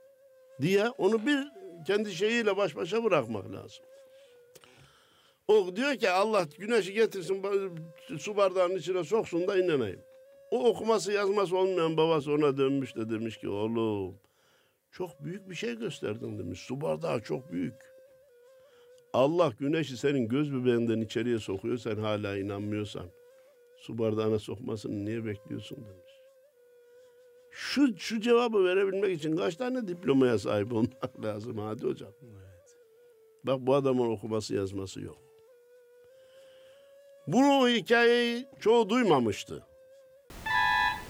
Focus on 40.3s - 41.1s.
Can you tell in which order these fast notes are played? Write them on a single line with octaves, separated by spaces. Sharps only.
A5 B5 G#5